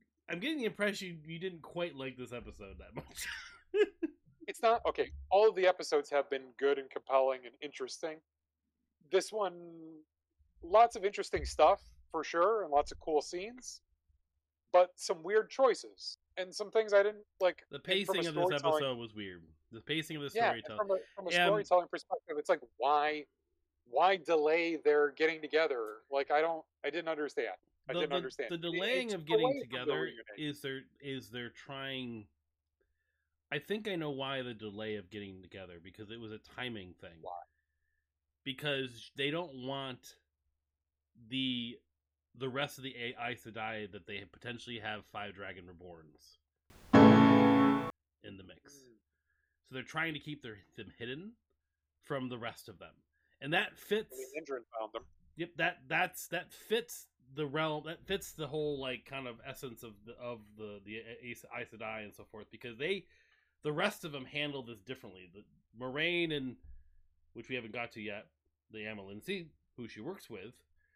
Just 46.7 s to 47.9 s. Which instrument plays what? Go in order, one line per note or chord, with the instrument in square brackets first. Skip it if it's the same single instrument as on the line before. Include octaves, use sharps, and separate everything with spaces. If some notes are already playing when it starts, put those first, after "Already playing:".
[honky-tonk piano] A2 C#3 E3 A3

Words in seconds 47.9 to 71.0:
in the mix. Mm. So they're trying to keep their them hidden from the rest of them, and that fits. I mean, Indran found them. Yep, that that's that fits the realm. That fits the whole like kind of essence of the of the the Aes Sedai and so forth because they, the rest of them handle this differently. The Moiraine and which we haven't got to yet, the Amyrlin Seat, who she works with,